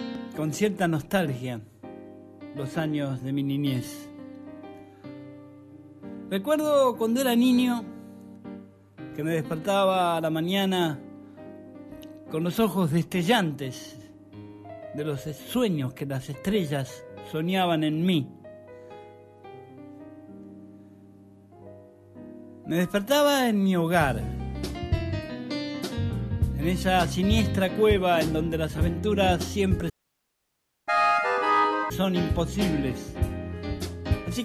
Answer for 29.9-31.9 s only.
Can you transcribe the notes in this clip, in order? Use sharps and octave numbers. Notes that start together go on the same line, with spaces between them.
D#5 F5 G#5
G4 B4 A5
D#4 G#4 G#5 B5
D#4 C5